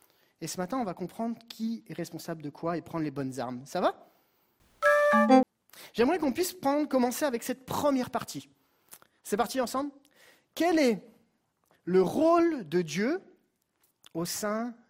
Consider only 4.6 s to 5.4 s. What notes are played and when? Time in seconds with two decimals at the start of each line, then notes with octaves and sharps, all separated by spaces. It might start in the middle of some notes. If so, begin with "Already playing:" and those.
4.83 D5 E6 G#6
5.11 A3 D6 G#6
5.29 C4 B4